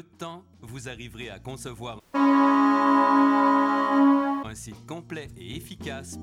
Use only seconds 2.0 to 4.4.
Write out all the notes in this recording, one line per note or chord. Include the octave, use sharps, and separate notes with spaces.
G#3 C#4 E4 D#5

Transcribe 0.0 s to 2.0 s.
de temps, vous arriverez à concevoir